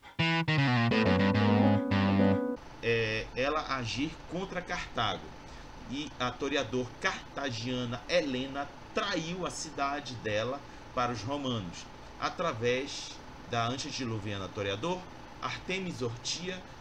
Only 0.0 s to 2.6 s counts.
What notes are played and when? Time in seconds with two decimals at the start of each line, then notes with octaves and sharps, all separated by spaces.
0.20 E3
0.48 D#3
0.58 C#3
0.67 B2
0.76 A#2
0.91 A2 A3 B3
1.06 F#2 B3 C#4
1.19 G2
1.34 G#2
1.40 A#3
1.48 B3
1.55 C4
1.63 B3 C#4
1.91 G2
2.09 D4
2.19 B3 C#4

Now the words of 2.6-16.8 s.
é, ela agir contra Cartago. E a toreador cartagiana Helena traiu a cidade dela para os romanos, através da antediluviana toreador, Artemis Ortia,